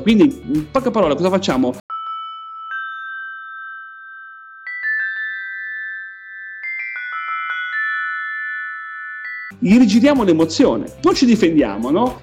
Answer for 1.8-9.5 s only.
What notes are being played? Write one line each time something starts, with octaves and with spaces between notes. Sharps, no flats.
E6
E6
G6
B6
A6
G6
A6
C7
B6 D7
F#6
E6
E6
F#6
A6
B6